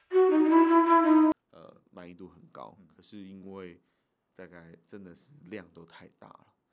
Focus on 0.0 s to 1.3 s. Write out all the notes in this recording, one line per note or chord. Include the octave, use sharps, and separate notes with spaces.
F#4
D#4
D#4
E4
E4
E4
D#4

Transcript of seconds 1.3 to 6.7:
呃，满意度很高，可是因为大概真的是量都太大了，